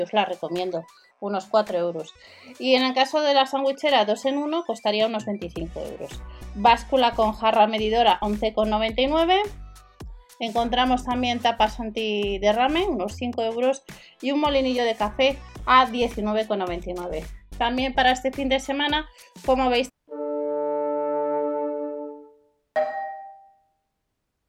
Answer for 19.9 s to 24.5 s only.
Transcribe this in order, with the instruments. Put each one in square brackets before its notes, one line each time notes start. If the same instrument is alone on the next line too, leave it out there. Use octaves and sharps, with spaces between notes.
[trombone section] D4 A4
[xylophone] D#5 G5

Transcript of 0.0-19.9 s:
os la recomiendo, unos 4 euros. Y en el caso de la sandwichera 2 en 1 costaría unos 25 euros. Báscula con jarra medidora 11,99 Encontramos también tapas antiderrame, unos 5 euros, y un molinillo de café a 19,99. También para este fin de semana, como veis,